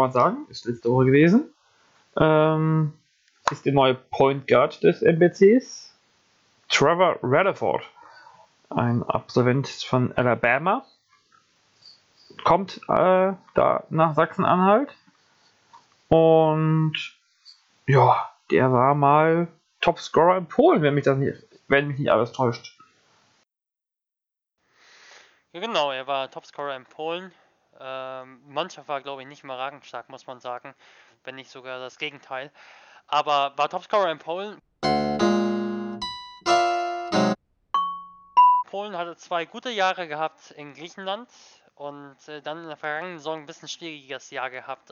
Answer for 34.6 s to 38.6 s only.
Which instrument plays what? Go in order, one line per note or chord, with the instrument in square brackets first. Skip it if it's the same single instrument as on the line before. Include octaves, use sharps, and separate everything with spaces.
[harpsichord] D2 F#5 C6
A#2 G#3
B5
F4 B4 D5 E5 F5 A5
C3 F#3 G#3 D#4
[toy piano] C#6
B5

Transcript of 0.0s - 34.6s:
man sagen, ist letzte Woche gewesen. Ähm, ist der neue Point Guard des MBCs, Trevor Rutherford ein Absolvent von Alabama, kommt äh, da nach Sachsen-Anhalt und ja, der war mal Topscorer in Polen, wenn mich das nicht, wenn mich nicht alles täuscht. Ja, genau, er war Topscorer in Polen. Ähm, Mannschaft war, glaube ich, nicht mal ragenstark, muss man sagen, wenn nicht sogar das Gegenteil. Aber war Topscorer in Polen.